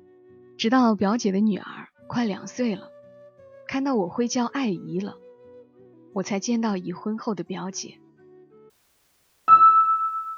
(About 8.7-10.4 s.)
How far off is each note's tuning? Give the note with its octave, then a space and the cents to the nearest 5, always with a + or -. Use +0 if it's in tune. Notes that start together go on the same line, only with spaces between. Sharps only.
E6 -5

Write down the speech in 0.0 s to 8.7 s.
直到表姐的女儿快两岁了，看到我会叫爱姨了，我才见到已婚后的表姐。